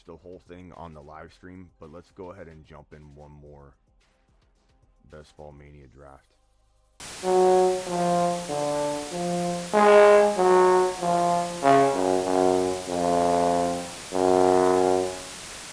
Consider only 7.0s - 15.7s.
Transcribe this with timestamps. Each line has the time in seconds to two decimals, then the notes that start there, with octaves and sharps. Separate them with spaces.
7.24 F#3
7.86 F3
8.49 D3
9.11 F3
9.74 G#3
10.37 F#3
11.00 F3
11.62 C#3
11.94 F#2
12.25 F#2
12.88 F2
14.13 F#2